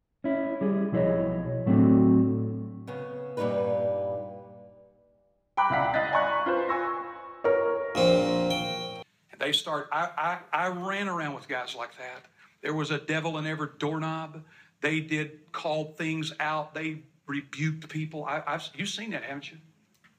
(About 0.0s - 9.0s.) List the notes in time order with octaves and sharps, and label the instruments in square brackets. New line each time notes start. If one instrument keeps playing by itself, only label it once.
[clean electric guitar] C#4 E4
G3 G#4
B1 F3 E4 C5 C#5 D#5
A2 F#3 A3 C4 D4 F#4
[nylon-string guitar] C#3 B3 C#4
G2 A#2 C#3 G3 D#4 B4
[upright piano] G5 A#5 B5 D6 F#6
C#2 E4 D5 F5 F#5 B6
D#5 F5 F#6 A6 B6
D5 G#5 A#5 C#6 F#6
F4 B4 C5
G#5 C#6 E6 A#6
[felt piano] A#4 C#5
[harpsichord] A#1 A#2 C4
G5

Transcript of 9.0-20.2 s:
And they start, I, I, I ran around with guys like that. There was a devil in every doorknob. They did call things out. They rebuked people. I, have you've seen that, haven't you?